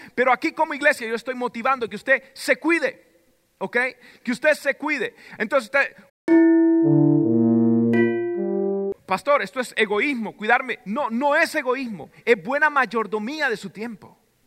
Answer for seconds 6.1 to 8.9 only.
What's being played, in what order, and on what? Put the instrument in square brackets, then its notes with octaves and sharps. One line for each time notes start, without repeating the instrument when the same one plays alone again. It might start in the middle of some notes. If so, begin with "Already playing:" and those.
[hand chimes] E4
[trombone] D3
A#2
[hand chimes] F4
[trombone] G3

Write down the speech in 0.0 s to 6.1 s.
Pero aquí como iglesia yo estoy motivando que usted se cuide. ¿Ok? Que usted se cuide. Entonces usted,